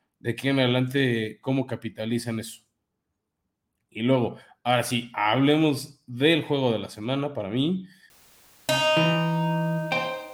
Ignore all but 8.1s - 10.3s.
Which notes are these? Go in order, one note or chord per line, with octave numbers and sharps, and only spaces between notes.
D#4
E3
C5 G5